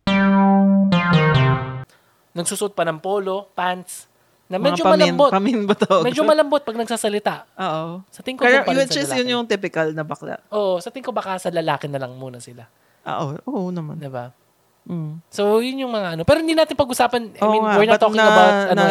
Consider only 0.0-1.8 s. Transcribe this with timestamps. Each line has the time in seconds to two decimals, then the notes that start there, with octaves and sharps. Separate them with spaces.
0.07 G3
0.92 F3
1.13 D#3
1.34 C3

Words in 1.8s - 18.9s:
nagsusot pa ng polo, pants, na Mga medyo pamin, malambot, Pamin ba tawag? medyo malambot pag nagsasalita. Oo. Sa tingin ko, Pero doon pa which is yun yung typical na bakla. Oo, sa tingin ko baka sa lalaki na lang muna sila. Ah, Oo, oo naman. Diba? Mm. So, yun yung mga ano. Pero hindi natin pag-usapan, I mean, nga, we're not talking na, about, ano eh.